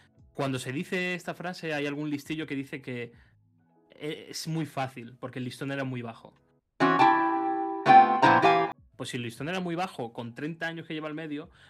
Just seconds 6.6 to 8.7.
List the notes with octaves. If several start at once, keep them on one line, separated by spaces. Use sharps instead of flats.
E3 C4 C#4 F#4
E4 G4 G5 A5
A3 B3 C4 F4 E5 G5
A#2 F3 B3 E4 C5 A#5
E3 G4 F5 G#5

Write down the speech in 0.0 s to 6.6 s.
cuando se dice esta frase, hay algún listillo que dice que es muy fácil, porque el listón era muy bajo.